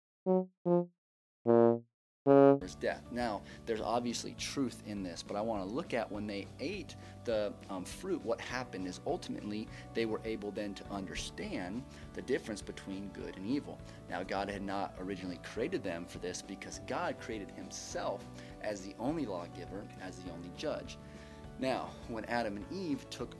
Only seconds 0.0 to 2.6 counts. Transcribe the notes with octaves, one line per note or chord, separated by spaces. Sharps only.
F#3
F3
A#2
C#3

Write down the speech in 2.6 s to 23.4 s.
was death. Now, there's obviously truth in this, but I want to look at when they ate the um, fruit. What happened is ultimately they were able then to understand the difference between good and evil. Now, God had not originally created them for this because God created Himself as the only lawgiver, as the only judge. Now, when Adam and Eve took